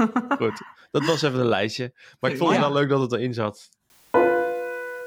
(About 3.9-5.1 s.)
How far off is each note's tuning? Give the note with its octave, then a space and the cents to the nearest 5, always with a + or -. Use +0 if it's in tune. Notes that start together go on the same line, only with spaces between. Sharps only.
F4 +0 B4 +0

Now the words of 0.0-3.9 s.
goed. Dat was even een lijstje. Maar ik vond het wel leuk dat het erin zat.